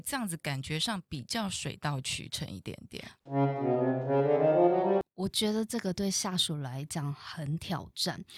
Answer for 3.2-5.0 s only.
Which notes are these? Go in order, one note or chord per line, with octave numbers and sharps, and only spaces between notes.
C#3
B2
C3
C#3
D3
D#3
F3
F#3
G3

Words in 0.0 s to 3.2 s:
这样子感觉上比较水到渠成一点点。